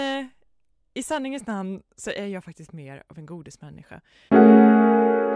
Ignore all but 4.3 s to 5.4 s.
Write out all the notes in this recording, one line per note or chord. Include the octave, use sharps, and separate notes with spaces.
A3 C#4 F#4 G#4 A#4 F#5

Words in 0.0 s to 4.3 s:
eh, i sanningens namn så är jag faktiskt mer av en godismänniska.